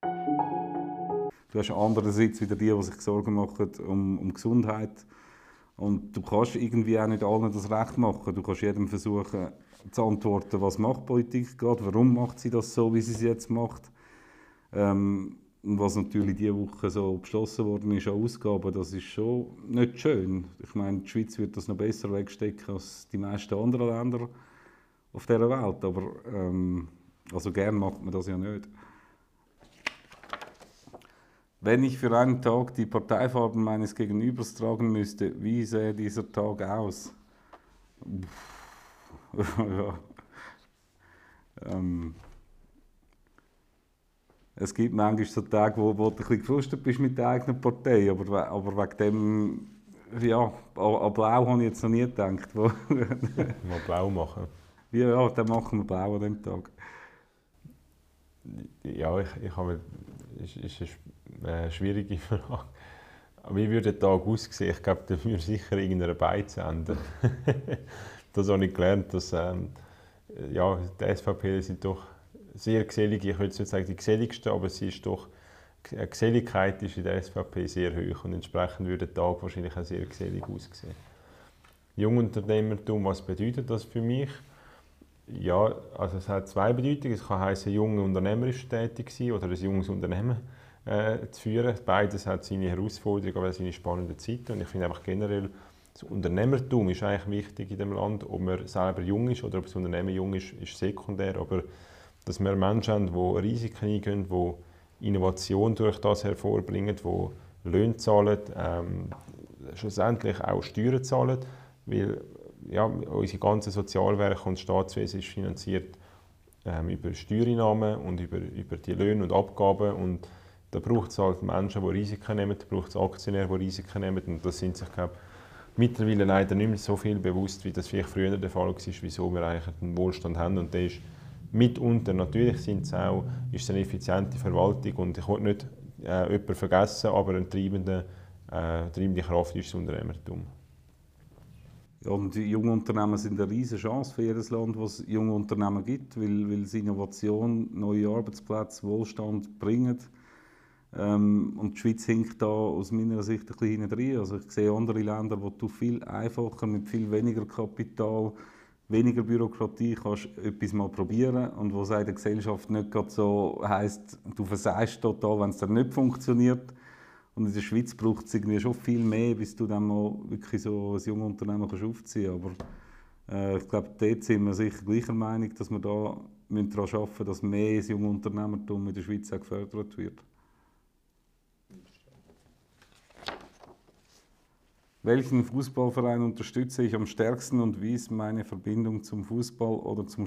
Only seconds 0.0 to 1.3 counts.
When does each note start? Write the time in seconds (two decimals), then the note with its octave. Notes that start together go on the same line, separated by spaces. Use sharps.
0.03 F3 F#5
0.27 D3
0.39 G#5
0.51 F3
0.74 F3 F#5
0.98 F3
1.09 G#4